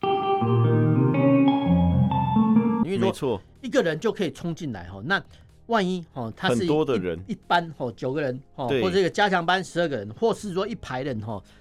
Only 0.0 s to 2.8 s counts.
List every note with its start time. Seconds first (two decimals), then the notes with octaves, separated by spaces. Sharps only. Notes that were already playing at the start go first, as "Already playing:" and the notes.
0.03 G4
0.23 G4
0.41 A#2
0.64 D#3
0.96 C3
1.14 C#4
1.48 G#5
1.66 F2
1.93 C2
2.11 A5
2.36 A3
2.56 A#3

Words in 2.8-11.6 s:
因为说一个人就可以冲进来哈，那万一哈他是很多的人，一班哈九个人哦，或者这个加强班十二个人，或是说一排人哈。